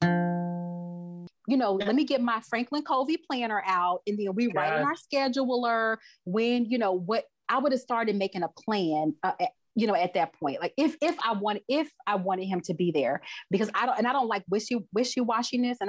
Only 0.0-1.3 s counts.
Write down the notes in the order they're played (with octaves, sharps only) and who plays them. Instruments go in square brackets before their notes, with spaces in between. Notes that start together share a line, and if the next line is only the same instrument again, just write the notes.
[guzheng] F3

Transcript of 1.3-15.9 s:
you know, let me get my Franklin Covey planner out and then we write in our scheduler when, you know, what I would have started making a plan. Uh, at- you know, at that point, like if if I want if I wanted him to be there, because I don't and I don't like wishy wishy washiness, and